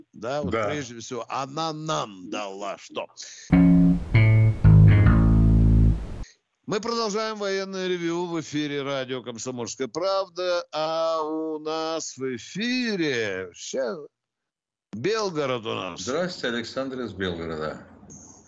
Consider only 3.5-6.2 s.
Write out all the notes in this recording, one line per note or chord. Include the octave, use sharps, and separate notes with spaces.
F3 C#4
A2
G#1
F2 G#2
A1